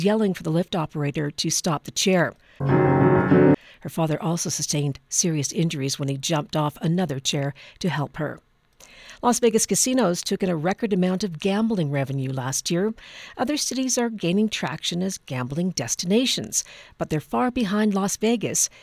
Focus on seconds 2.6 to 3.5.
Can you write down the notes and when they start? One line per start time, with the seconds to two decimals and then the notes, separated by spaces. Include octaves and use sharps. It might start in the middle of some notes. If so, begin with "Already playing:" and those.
Already playing: F#1
2.69 F#2 D#3 F#3
2.84 F#1
3.01 F#2 D#3 F#3
3.15 F#2
3.31 D3 F#3 C4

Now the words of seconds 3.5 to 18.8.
Her father also sustained serious injuries when he jumped off another chair to help her. Las Vegas casinos took in a record amount of gambling revenue last year. Other cities are gaining traction as gambling destinations, but they're far behind Las Vegas.